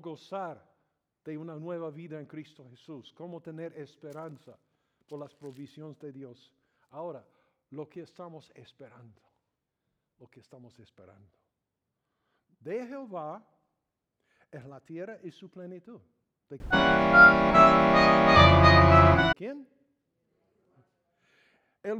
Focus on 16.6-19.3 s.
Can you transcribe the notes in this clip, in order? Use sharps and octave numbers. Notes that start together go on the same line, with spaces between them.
E3 G3 A#3 C#4 F#5
F5
E3 G3 A#3 C#4 E5
D#5
D#5
F2 C#3 E3 D5
D#5
E5
E3 F#5